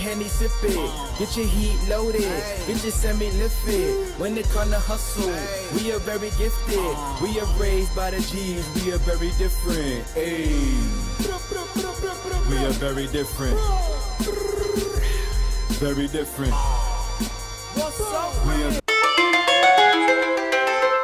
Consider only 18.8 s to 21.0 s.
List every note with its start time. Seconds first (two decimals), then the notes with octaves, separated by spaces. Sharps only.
18.88 A4
19.03 D5
19.18 F4
19.33 F4
19.48 C#5
19.63 F#5
19.78 G#4
19.93 E4
20.08 C5
20.22 E4
20.37 G4
20.52 C4
20.67 A4
20.82 C5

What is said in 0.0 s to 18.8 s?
henny sipping. Get your heat loaded. Get your semi lifted. When it come to hustle, we are very gifted. We are raised by the G's. We are very different. Ayy. We are very different. Very different. We are